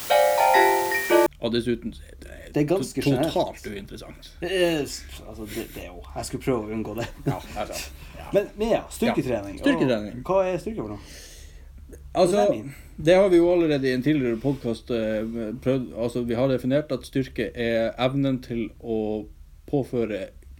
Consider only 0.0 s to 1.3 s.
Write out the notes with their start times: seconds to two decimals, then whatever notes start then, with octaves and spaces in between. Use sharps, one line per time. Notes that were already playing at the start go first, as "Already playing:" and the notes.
0.10 C5 D5 F5 F#5 G#5
0.38 C5 E5 G5 A5 A#5
0.54 F4 G4 F5 A5 A#6 B6
0.92 A#6 D7
1.10 E4 F4 A4 D5 D#5 A5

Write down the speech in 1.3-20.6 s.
Og dessuten det er det, Det er ganske to- totalt uinteressant. Er, altså, det, det er jo Jeg skulle prøve å unngå det. Ja, altså, ja. Men, men ja, styrketrening. Ja, styrketrening. Og, hva er styrke for noe? Altså, det har vi jo allerede i en tidligere podkast prøvd Altså, vi har definert at styrke er evnen til å påføre